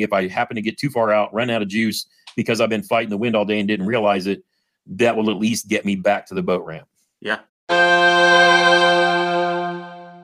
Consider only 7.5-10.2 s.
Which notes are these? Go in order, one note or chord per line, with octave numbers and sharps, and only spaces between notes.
F3 C5 G5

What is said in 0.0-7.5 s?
If I happen to get too far out, run out of juice because I've been fighting the wind all day and didn't realize it, that will at least get me back to the boat ramp. Yeah.